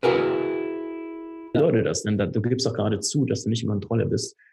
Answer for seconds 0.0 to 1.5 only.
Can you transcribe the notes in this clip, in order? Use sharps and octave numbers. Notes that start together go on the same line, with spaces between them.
E4 F#4 G#4 A#4 B4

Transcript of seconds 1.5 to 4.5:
bedeutet das? Denn du gibst doch gerade zu, dass du nicht in Kontrolle bist